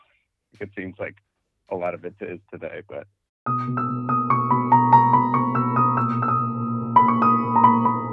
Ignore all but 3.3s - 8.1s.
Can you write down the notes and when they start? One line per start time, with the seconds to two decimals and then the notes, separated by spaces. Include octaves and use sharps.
3.46 B2 D#6
3.67 B2
3.77 E6
3.89 B2
4.09 B2 D#6
4.30 B2 C#6
4.51 B2 B5
4.72 B2 A#5
4.92 B2 A#5
5.13 B2 B5
5.34 B2 C#6
5.55 B2 E6
5.76 B2 D#6
5.97 A#2 E6
6.18 A#2 E6
6.28 D#6
6.38 A#2
6.60 A#2
6.81 A#2
6.96 B5
7.01 A#2
7.08 C#6
7.22 A#2 D#6
7.44 A#2
7.56 A#5
7.64 A#2 B5
7.85 A#2 B5